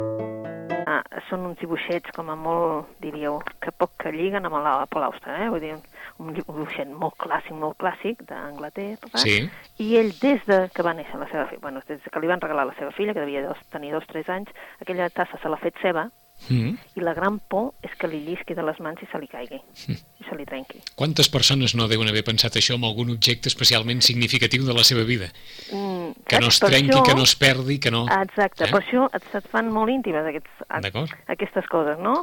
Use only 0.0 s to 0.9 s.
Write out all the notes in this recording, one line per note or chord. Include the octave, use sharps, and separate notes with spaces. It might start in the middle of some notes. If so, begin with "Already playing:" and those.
Already playing: A2
A3
E3
F3 E4 E5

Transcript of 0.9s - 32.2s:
són uns dibuixets com a molt, diríeu, que poc que lliguen amb la Paul Auster, eh? vull dir, un dibuixet molt clàssic, molt clàssic d'Anglaterra, sí. i ell des de que va néixer la seva filla, bueno, des que li van regalar la seva filla, que devia dos, tenir dos o tres anys, aquella tassa se l'ha fet seva, Mm. I la gran por és que li llisqui de les mans i se li caigui, mm. i se li trenqui. Quantes persones no deuen haver pensat això amb algun objecte especialment significatiu de la seva vida? Mm, que no es trenqui, això, que no es perdi, que no... Exacte, eh? per això et, et fan molt íntimes aquests, aquestes coses, no?